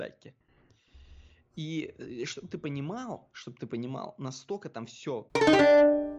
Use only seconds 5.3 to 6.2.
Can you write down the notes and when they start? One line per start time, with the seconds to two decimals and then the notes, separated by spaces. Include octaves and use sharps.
5.35 A#4
5.41 A4
5.47 D#4
5.53 G4
5.59 D4